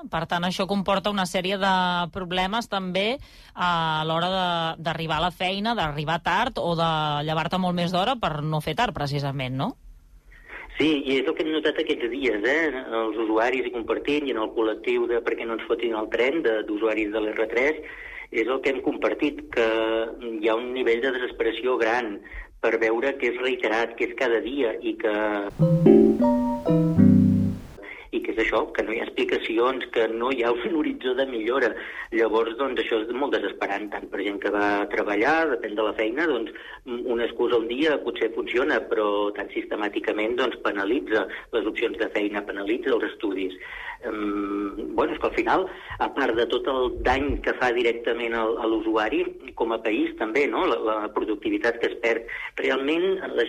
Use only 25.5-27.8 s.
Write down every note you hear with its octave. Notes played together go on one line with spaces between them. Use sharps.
D#3 E3 C5
A3 C#4 D4 E4 F4 G4
B3 D5 A#5
E3 D#4 B4 E5
G2 E3 G3 B3 C#4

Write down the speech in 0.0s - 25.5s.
per tant això comporta una sèrie de problemes també a l'hora de- d'arribar a la feina, d'arribar tard o de llevar-te molt més d'hora per no fer tard, precisament, no? Sí, i és el que hem notat aquests dies, eh? els usuaris i compartint, i en el col·lectiu de perquè no ens fotin el tren de- d'usuaris de l'R3, és el que hem compartit, que hi ha un nivell de desesperació gran per veure que és reiterat, que és cada dia i que,